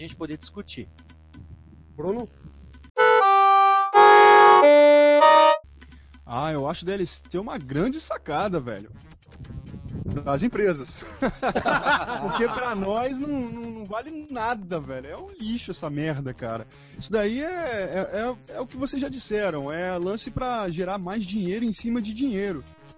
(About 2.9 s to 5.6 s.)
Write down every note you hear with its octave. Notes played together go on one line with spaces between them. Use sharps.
A4 B4
G5 D6
F#4 G#4 A#4
D4
D5 D#5 A#5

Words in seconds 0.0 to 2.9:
gente poder discutir. Bruno?